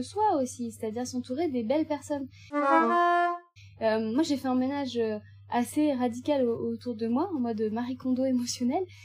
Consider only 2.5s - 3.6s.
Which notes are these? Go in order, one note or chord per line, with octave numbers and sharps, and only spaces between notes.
D4
C#4
E4
A#3
F4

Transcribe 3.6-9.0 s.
moi j'ai fait un ménage assez radical autour de moi, en mode Marie Kondo émotionnel.